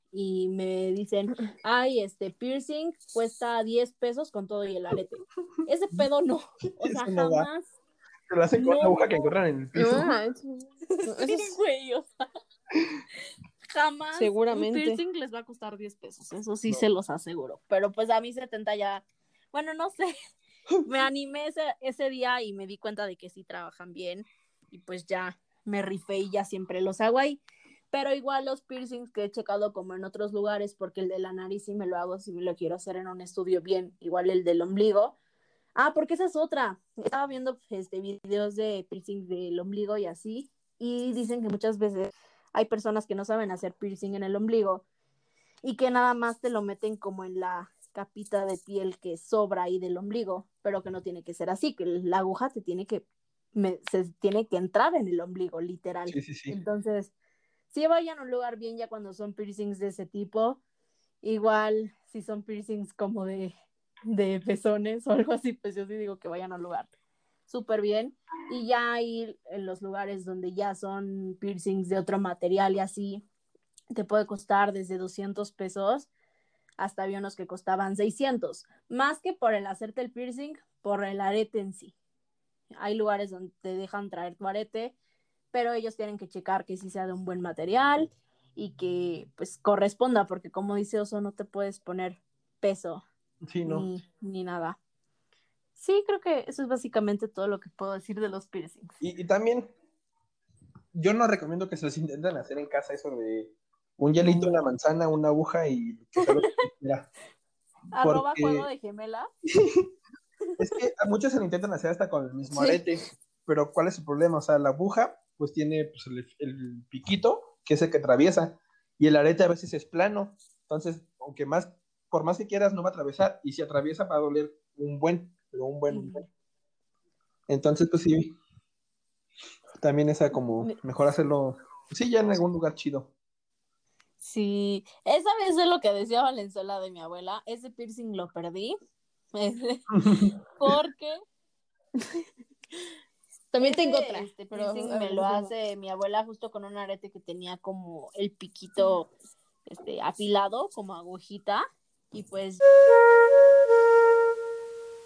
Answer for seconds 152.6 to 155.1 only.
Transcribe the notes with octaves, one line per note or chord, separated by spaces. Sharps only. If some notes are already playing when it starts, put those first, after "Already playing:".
Already playing: C#5
A#4
C#5
A#4